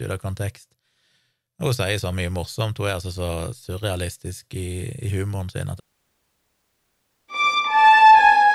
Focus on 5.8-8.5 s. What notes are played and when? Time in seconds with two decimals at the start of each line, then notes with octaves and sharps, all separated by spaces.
7.33 D6
7.70 A5
8.17 G#5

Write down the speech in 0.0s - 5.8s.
ut av kontekst. Hun sier så mye morsomt, hun er altså så surrealistisk i, i humoren sin at